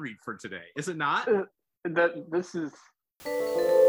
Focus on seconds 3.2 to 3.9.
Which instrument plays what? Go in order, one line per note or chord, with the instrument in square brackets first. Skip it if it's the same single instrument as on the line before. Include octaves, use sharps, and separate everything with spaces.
[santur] D4 [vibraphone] B4
[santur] A3
[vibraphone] B4
[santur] F3 [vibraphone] A4
[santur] F3 [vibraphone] A4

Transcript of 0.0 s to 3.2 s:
read for today. Is it not? Uh, That this is